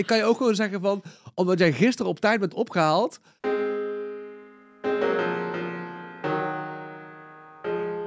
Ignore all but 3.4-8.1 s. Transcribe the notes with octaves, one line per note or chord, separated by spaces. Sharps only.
G#3 C4
G#3 C4
F#3 A#3
F3
F3
D#3 F#3
F3 G#3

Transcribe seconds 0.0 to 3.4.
Ik kan je ook gewoon zeggen van... Omdat jij gisteren op tijd bent opgehaald...